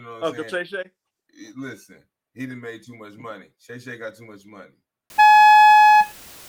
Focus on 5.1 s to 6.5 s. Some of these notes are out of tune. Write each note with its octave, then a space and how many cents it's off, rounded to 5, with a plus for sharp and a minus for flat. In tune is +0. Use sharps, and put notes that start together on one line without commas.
G#5 +35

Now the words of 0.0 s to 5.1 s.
know what Uncle Shay Shay. Listen, he didn't make too much money. Shay Shay got too much money.